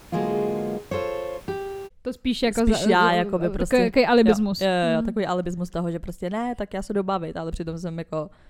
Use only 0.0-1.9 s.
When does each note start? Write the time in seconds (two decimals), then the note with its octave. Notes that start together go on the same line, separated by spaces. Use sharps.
0.12 D3 F#3 G#3 A#3 B3 F4
0.91 F4 A4 C5 C#5
1.48 G4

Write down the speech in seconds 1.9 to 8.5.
To spíš jako spíš za, já, jako by prostě. Takový alibismus. Jo, jo, jo, Mm. takový alibismus toho, že prostě ne, tak já se jdu bavit, ale přitom jsem jako,